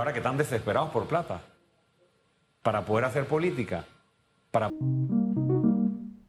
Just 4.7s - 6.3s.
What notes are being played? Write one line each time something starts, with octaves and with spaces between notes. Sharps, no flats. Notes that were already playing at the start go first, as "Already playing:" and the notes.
Already playing: D#4
C3
G3 A#3
C3 D#4
F#4
D#4
G3 A#3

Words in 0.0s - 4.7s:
ahora que están desesperados por plata, para poder hacer política, para